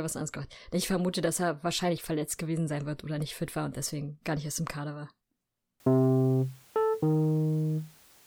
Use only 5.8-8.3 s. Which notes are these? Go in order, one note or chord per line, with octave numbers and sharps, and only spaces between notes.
C3
A4
D#3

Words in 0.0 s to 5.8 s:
was anderes gemacht. Ich vermute, dass er wahrscheinlich verletzt gewesen sein wird oder nicht fit war und deswegen gar nicht erst im Kader war.